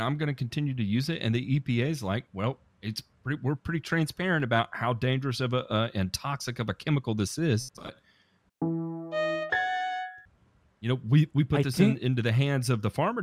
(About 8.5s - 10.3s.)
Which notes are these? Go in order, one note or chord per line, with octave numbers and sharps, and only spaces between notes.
E3
D#5
F#5 G#6 A6